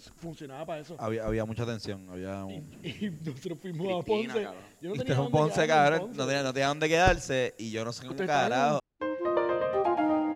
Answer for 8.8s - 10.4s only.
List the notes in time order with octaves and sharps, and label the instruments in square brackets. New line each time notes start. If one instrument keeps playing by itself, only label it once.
[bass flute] D#4 [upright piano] C5
[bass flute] F4
[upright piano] D#5
A#4 D5
C5 D#5
C5 D#5
[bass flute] G4 [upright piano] D#5 G5
[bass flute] F4 [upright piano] F5 G#5
[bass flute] D#4 [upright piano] F5 G#5
[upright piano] D#5 G5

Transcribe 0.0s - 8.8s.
funcionaba para eso. Había, había mucha tensión, había un... Y nosotros fuimos a Ponce. cabrón. Yo no Y tenía dónde Ponce, cabrón, Ponce. no tenía, no tenía dónde quedarse y yo no sé cómo Usted estaba en un carajo.